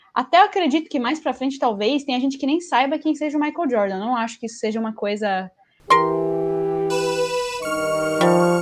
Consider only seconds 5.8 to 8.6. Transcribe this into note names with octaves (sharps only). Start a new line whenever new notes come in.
E3 G4 A#4 C6
B4 E7
G2 D#3 D#5 C#6 F6
F3 G3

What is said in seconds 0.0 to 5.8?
Até eu acredito que mais para frente, talvez, tenha gente que nem saiba quem seja o Michael Jordan. não acho que isso seja uma coisa